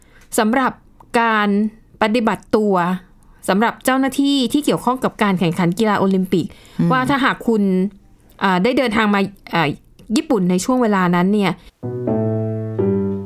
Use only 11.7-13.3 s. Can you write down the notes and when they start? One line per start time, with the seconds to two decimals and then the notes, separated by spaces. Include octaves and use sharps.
11.83 B2 B3
12.07 A2 A3
12.79 G2 G3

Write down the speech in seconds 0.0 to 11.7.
สำหรับการปฏิบัติตัวสำหรับเจ้าหน้าที่ที่เกี่ยวข้องกับการแข่งขันกีฬาโอลิมปิกว่าถ้าหากคุณอ่าได้เดินทางมาอ่าญี่ปุ่นในช่วงเวลานั้นเนี่ย